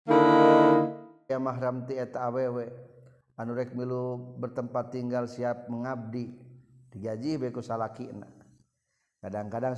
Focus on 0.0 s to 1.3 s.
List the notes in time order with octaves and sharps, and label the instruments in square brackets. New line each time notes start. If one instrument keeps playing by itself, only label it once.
[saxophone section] D3 D#3 A#3 D#4 E4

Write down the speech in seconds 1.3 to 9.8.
ayah mahram ti eta awewe. Anu rek milu bertempat tinggal siap mengabdi. Digaji beku salakina. Kadang-kadang